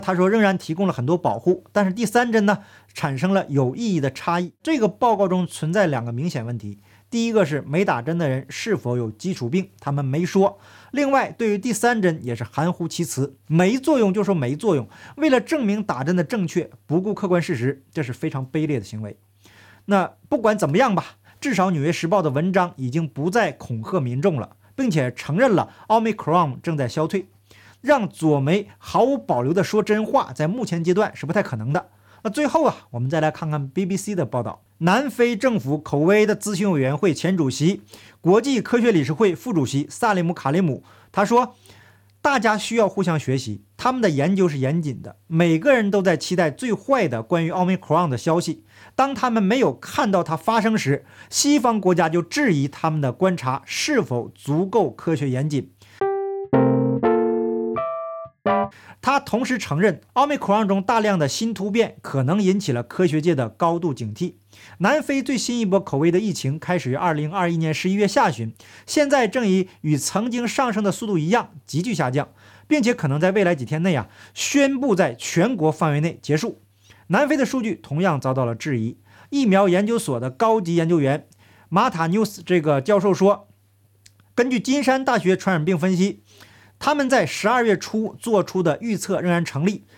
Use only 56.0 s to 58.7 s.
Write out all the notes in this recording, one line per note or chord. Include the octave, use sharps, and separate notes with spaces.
G4
C3 A3 C4 A#4
A#3 F4 A4
E5 D6
G#3 D5 F5 G5 B5 D6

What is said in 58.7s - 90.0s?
他同时承认，奥密克戎中大量的新突变可能引起了科学界的高度警惕。南非最新一波口味的疫情开始于2021年11月下旬，现在正以与曾经上升的速度一样急剧下降。并且可能在未来几天内啊，宣布在全国范围内结束。南非的数据同样遭到了质疑。疫苗研究所的高级研究员马塔纽斯这个教授说，根据金山大学传染病分析，他们在十二月初做出的预测仍然成立，